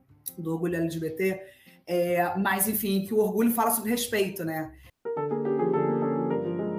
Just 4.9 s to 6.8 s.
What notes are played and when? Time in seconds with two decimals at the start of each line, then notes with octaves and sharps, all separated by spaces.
5.05 A#4
5.16 D3 A4
5.31 A#3 G#4
5.45 C#4 G4
5.59 F3 G#4
5.73 D3 A4
5.88 A#3
6.02 C#4 A4
6.16 F3
6.30 G2 A#4
6.45 F3
6.59 G#3